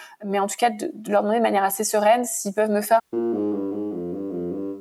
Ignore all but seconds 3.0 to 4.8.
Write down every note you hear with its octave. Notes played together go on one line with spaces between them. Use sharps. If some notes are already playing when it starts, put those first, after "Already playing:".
A#2
G#2
G2
G#2
F2
G2
F2
G2